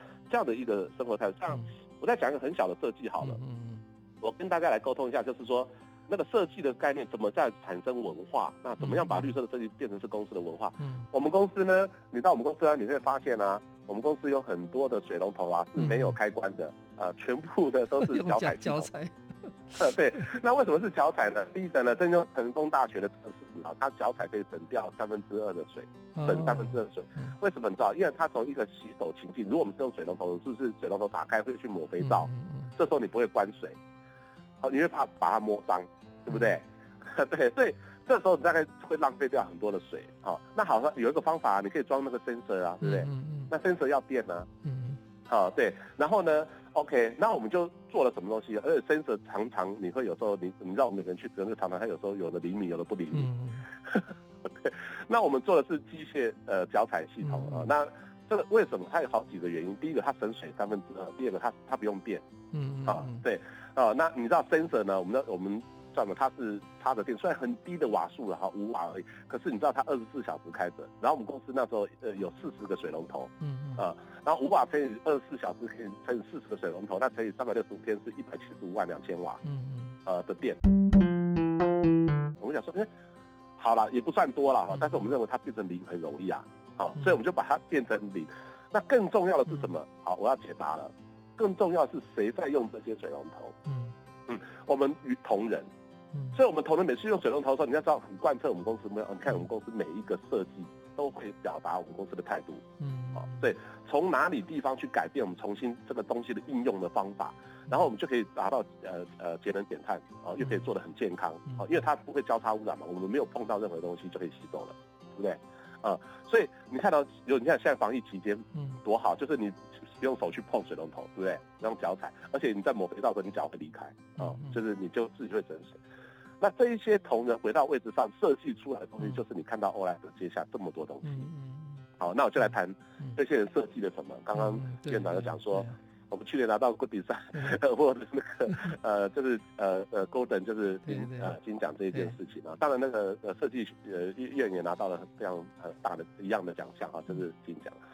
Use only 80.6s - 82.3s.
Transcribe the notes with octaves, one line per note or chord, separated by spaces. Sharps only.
G3
G3
F3
E3
F3
E3
D3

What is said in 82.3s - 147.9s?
我们想说，哎、欸，好了，也不算多了哈，但是我们认为它变成零很容易啊，好，所以我们就把它变成零。那更重要的是什么？好，我要解答了。更重要的是谁在用这些水龙头？嗯嗯，我们与同仁。所以，我们投的每次用水龙头的时候，你要知道很贯彻我们公司没有？你看我们公司每一个设计都会表达我们公司的态度。嗯，好，对，从哪里地方去改变我们重新这个东西的应用的方法，然后我们就可以达到呃呃节能减碳啊，又可以做的很健康啊，因为它不会交叉污染嘛，我们没有碰到任何东西就可以吸走了，对不对？啊，所以你看到有你看现在防疫期间，嗯，多好，就是你不用手去碰水龙头，对不对？用脚踩，而且你在抹肥皂的时候，你脚会离开啊，就是你就自己会整水。那这一些同仁回到位置上设计出来的东西，就是你看到欧莱德接下这么多东西。嗯、好，那我就来谈这些人设计了什么。刚刚院长就讲说，我们去年拿到过比赛，或者那个 呃，就是呃呃，Golden 就是金呃金奖这一件事情啊。当然那个呃设计呃院也拿到了非常很大的一样的奖项啊，就是金奖。